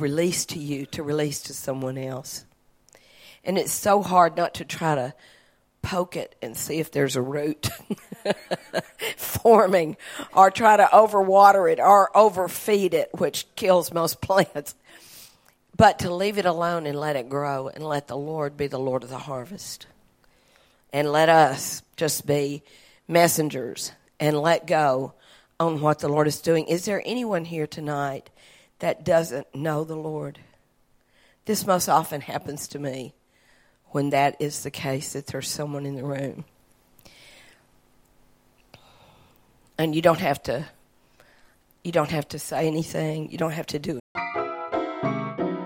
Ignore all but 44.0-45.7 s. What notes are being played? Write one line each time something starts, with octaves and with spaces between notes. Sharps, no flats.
F5 A#5 D6 D#6 B6 D7
F4 G#4 B4 E5 E6
D#4 E4 F#4 A4 C5 F5
C3 D#3 G#3 E5 C#6 C#7
F3 F#3 B3 C#4 D#4 E4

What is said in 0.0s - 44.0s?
release to you to release to someone else. And it's so hard not to try to poke it and see if there's a root forming or try to overwater it or overfeed it, which kills most plants. But to leave it alone and let it grow and let the Lord be the Lord of the harvest. And let us just be messengers and let go on what the Lord is doing. Is there anyone here tonight that doesn't know the Lord? This most often happens to me when that is the case, that there's someone in the room. And you don't have to you don't have to say anything, you don't have to do